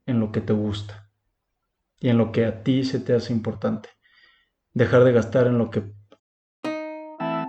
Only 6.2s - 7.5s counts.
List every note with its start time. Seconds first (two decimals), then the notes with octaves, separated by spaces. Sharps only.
6.64 D#4
7.20 E3 A3 C4 E4 F#5 A5 E6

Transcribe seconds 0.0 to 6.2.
en lo que te gusta y en lo que a ti se te hace importante. Dejar de gastar en lo que